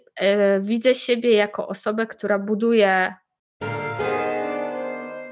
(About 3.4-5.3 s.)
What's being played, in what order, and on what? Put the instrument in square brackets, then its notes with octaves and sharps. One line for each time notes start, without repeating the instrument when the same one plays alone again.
[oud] A#2 D3 A#4 [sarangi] F5
[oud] D#3 B3 G#4 [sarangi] C5
[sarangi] D4
C5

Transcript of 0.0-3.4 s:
e, widzę siebie jako osobę, która buduje